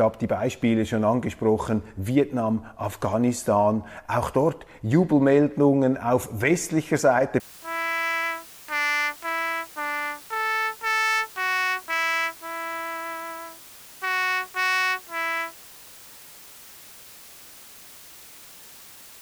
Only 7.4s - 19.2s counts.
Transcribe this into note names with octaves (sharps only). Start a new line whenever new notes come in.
E4
D4
E4
D4
A4
A4
F#4
E4
E4
F#4
F#4
E4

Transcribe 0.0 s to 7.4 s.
habe die Beispiele schon angesprochen, Vietnam, Afghanistan, auch dort Jubelmeldungen auf westlicher Seite,